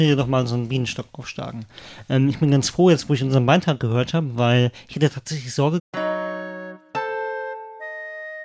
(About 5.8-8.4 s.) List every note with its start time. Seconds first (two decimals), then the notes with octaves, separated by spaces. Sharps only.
5.94 F#3 D#4 C#5
6.95 A4 C5 A5
7.80 D#5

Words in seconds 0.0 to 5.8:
hier doch mal so einen Bienenstock aufschlagen. Ähm, ich bin ganz froh jetzt, wo ich unseren Beitrag gehört habe, weil ich hätte tatsächlich Sorge